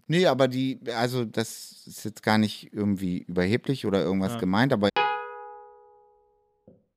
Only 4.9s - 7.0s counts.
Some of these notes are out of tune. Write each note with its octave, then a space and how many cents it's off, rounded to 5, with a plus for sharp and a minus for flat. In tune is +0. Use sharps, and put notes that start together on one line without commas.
G#4 +5 B4 -30 G#5 +0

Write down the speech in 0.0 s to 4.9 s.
Nee, aber die, also das ist jetzt gar nicht irgendwie überheblich oder irgendwas gemeint, aber